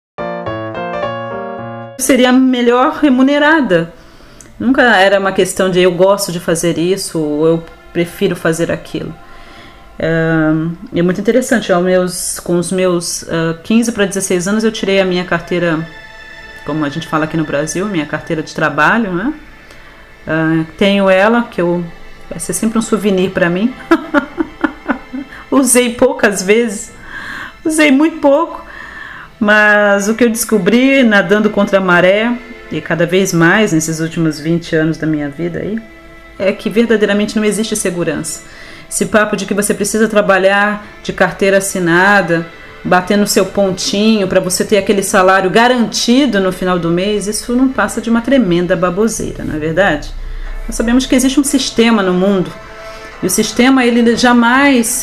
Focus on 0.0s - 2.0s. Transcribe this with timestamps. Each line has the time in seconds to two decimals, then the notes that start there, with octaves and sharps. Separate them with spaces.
0.18 F3 A#3 D5
0.46 A2 C#5
0.74 F3 A#3 C5
0.93 D5
1.03 A#2 C#5
1.31 G3 A#3
1.58 A#2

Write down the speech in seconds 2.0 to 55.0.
seria melhor remunerada. Nunca era uma questão de eu gosto de fazer isso ou eu prefiro fazer aquilo. É, muito interessante, meus, com os meus uh, 15 para 16 anos eu tirei a minha carteira, como a gente fala aqui no Brasil, minha carteira de trabalho, né? Uh, tenho ela, que eu vai ser sempre um souvenir para mim. usei poucas vezes, usei muito pouco, mas o que eu descobri nadando contra a maré, e cada vez mais nesses últimos 20 anos da minha vida aí, é que verdadeiramente não existe segurança. Esse papo de que você precisa trabalhar de carteira assinada, bater no seu pontinho para você ter aquele salário garantido no final do mês, isso não passa de uma tremenda baboseira, não é verdade? Nós sabemos que existe um sistema no mundo e o sistema ele jamais,